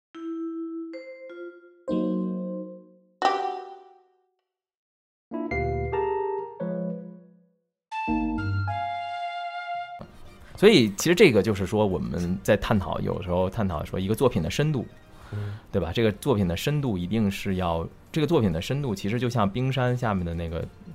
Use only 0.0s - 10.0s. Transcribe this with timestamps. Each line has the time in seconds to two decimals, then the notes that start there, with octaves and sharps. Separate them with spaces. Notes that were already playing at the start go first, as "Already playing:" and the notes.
0.15 E4
0.94 C5
1.30 F4
1.88 F#3 A#3 D#4 C5
3.22 F#4 G4
5.31 A#3 D4 E4 F4
5.51 D2 A#2 G4 B4 F5 C7
5.92 G4 G#4 A#4 A5 A#5
6.60 F3 G#3 B4 C#5
7.91 A5
8.08 G#1 A#3 D#4
8.38 G2 F6
8.68 F5 G#5